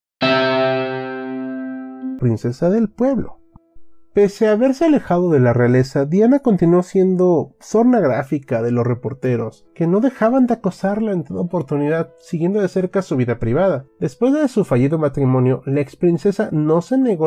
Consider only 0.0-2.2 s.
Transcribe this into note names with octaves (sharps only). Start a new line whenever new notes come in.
C4 G4 E5